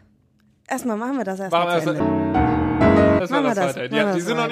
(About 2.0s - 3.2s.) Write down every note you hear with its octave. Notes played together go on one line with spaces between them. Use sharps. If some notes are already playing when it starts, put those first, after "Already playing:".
Already playing: F#2 D#3 F#3 A3
E1 D#2 D#3 F#5
F#1 F#2 E3 G#3 E5
D#5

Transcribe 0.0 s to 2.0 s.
erstmal machen wir das erstmal Machen das, Ende.